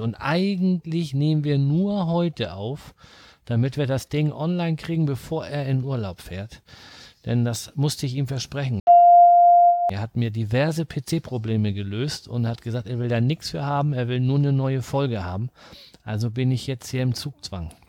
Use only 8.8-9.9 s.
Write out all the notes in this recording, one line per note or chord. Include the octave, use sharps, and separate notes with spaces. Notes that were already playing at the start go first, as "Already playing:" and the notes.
F5